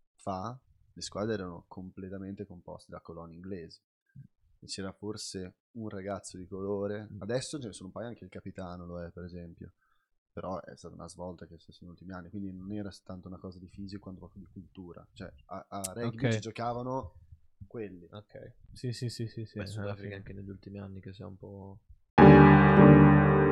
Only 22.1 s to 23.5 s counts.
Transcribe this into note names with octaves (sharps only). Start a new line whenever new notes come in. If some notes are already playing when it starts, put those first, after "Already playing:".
D#2 D3 G3 G#5
D#2 D3 G3